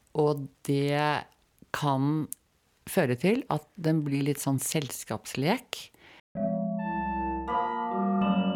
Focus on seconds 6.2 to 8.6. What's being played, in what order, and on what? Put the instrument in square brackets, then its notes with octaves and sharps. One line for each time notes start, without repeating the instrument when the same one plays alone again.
[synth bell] F3 G#3
[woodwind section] C2 A5
[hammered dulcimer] F3 A#3 [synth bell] A5 [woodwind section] B5
[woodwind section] G3 [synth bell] F#4
[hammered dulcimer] F#2 [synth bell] F#3 E7 F#7